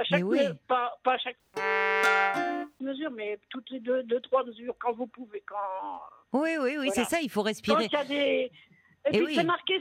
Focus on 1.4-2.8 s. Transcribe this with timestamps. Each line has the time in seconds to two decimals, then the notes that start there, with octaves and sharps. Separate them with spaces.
1.57 G3 A4
2.03 F5 G5
2.34 C4 D4 F4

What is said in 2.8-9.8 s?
mesure, mais toutes les deux, deux, trois mesures quand vous pouvez. Quand, Oui, oui, oui, Voilà. c'est ça. Il faut quand respirer. il y a des. Et, Eh puis oui. c'est marqué